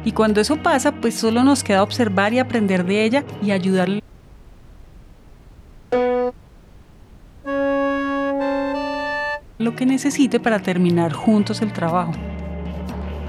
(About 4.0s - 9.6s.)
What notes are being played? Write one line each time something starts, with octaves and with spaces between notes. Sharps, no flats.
B3
C#4 C#5
C5 A5
D5 A5